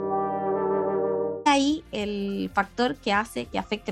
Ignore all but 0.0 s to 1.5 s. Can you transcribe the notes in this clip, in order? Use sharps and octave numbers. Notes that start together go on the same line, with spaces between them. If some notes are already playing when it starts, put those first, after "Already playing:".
Already playing: G2 D#3 G3
G4
A4
A#4